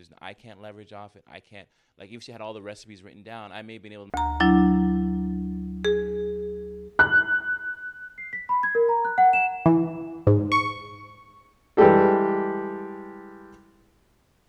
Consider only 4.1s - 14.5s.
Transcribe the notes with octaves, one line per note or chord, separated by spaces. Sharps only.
D2 A#5
F#3 D4 E4
G#4
F#6
C7
B6
B5
G#6
A#4
A#5
F#6
F#5
E7
E3
G#2
C#6
E3 G3 G#3 G4 A4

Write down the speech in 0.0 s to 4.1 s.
There's no, I can't leverage off it. I can't like if she had all the recipes written down, I may have been able to